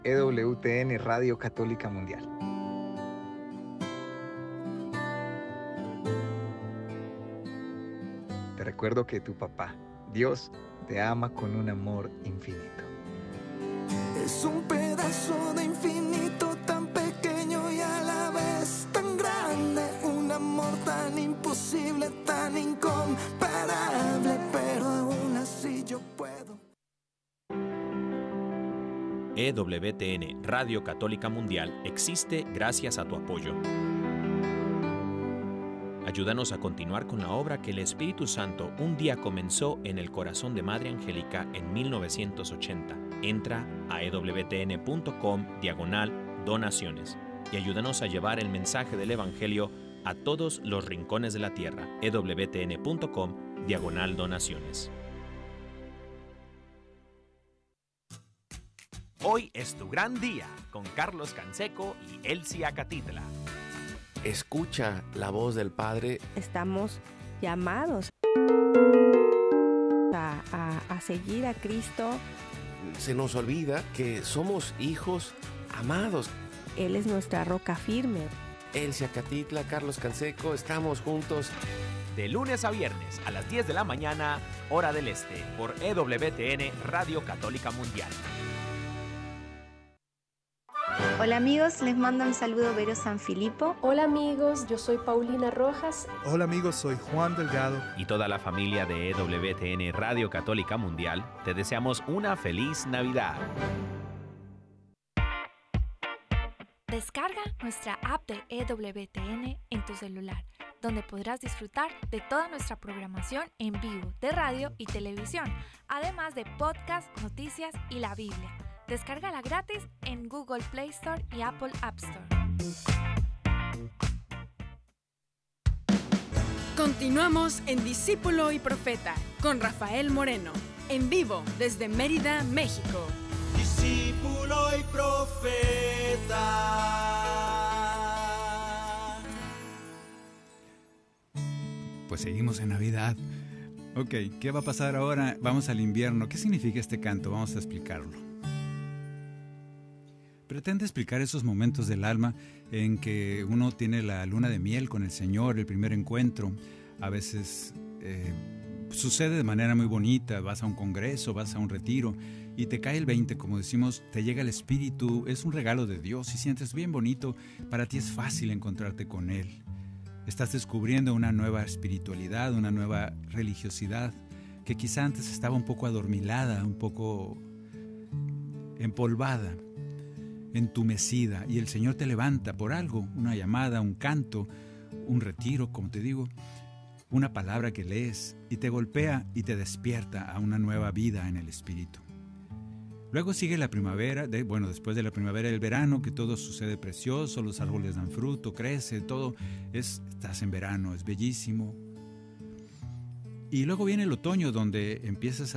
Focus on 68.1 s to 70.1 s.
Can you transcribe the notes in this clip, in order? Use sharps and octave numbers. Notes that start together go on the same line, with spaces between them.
A4
C4
A#4
B3 A4 B4
A4
F#4 A#4
A#4
D4
D4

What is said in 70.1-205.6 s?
a, a, a, seguir a Cristo. Se nos olvida que somos hijos amados. Él es nuestra roca firme. Elsia Catitla, Carlos Canseco, estamos juntos. De lunes a viernes a las 10 de la mañana, hora del este, por EWTN Radio Católica Mundial. Hola amigos, les mando un saludo Vero San Filipo. Hola amigos, yo soy Paulina Rojas. Hola amigos, soy Juan Delgado. Y toda la familia de EWTN Radio Católica Mundial, te deseamos una feliz Navidad. Descarga nuestra app de EWTN en tu celular, donde podrás disfrutar de toda nuestra programación en vivo de radio y televisión, además de podcast, noticias y la Biblia. Descárgala gratis en Google Play Store y Apple App Store. Continuamos en Discípulo y Profeta con Rafael Moreno, en vivo desde Mérida, México. Discípulo y Profeta. Pues seguimos en Navidad. Ok, ¿qué va a pasar ahora? Vamos al invierno. ¿Qué significa este canto? Vamos a explicarlo. Pretende explicar esos momentos del alma en que uno tiene la luna de miel con el Señor, el primer encuentro. A veces eh, sucede de manera muy bonita, vas a un congreso, vas a un retiro y te cae el 20, como decimos, te llega el Espíritu, es un regalo de Dios y sientes bien bonito, para ti es fácil encontrarte con Él. Estás descubriendo una nueva espiritualidad, una nueva religiosidad que quizá antes estaba un poco adormilada, un poco empolvada entumecida y el Señor te levanta por algo, una llamada, un canto, un retiro, como te digo, una palabra que lees y te golpea y te despierta a una nueva vida en el Espíritu. Luego sigue la primavera, de, bueno, después de la primavera el verano, que todo sucede precioso, los árboles dan fruto, crece, todo es, estás en verano, es bellísimo. Y luego viene el otoño donde empiezas